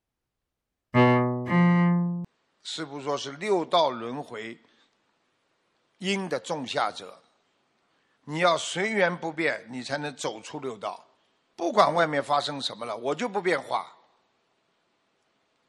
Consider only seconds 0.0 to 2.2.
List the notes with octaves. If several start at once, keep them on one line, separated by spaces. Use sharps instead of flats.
B2
F3